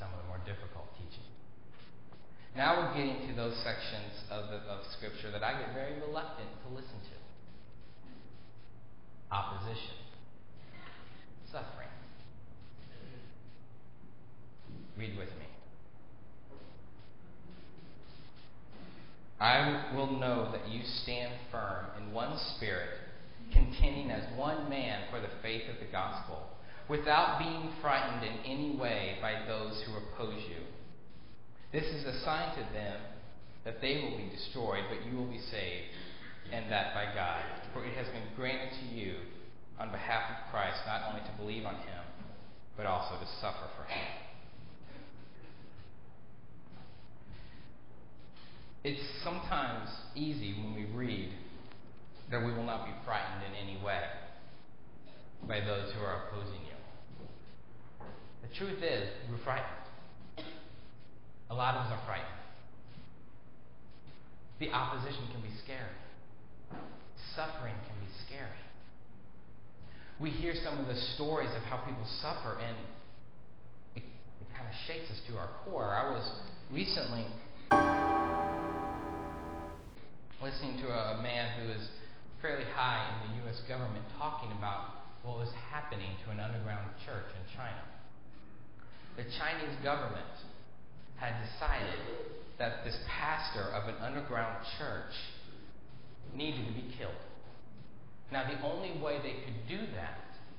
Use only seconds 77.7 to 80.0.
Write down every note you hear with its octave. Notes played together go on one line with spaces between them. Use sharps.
F1 E2 D4 G5 C#6 G6